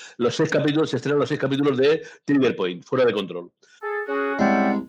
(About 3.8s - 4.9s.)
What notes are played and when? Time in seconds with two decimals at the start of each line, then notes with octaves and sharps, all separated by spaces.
3.82 G#4 A4
4.07 C#4 F#4 G#4
4.39 C2 G#3 C#4 D5 E5 F#5 G5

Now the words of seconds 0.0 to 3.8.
los seis capítulos, los seis capítulos de Trigger Point, fuera de control.